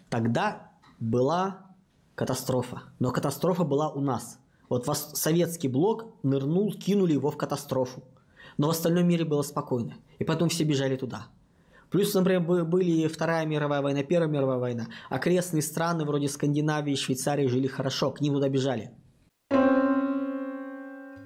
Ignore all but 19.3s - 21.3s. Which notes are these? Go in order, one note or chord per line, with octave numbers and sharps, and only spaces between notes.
C4 C#4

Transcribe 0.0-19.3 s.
Тогда была катастрофа. Но катастрофа была у нас. Вот вас советский блок нырнул, кинули его в катастрофу. Но в остальном мире было спокойно. И потом все бежали туда. Плюс, например, были Вторая мировая война, Первая мировая война. Окрестные страны вроде Скандинавии Швейцарии жили хорошо, к ним туда бежали.